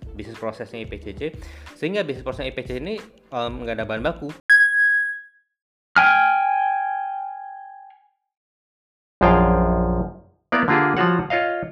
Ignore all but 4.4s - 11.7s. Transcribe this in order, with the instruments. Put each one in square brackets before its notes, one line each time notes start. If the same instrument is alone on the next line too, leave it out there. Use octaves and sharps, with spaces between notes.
[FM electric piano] G#6
[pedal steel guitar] G5 G#5 F6
[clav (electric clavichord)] A#1 F#2 F3 G#4 F5 G5
A#3 B3 E4 D5 F5
D3 A#3 F4 G4 G#4
F3 G3 F4 F#4 C#5 F#5
F4 C#5 D#5 F5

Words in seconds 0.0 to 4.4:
bisnis prosesnya IPCC. Sehingga bisnis prosesnya IPCC ini nggak um, ada bahan baku.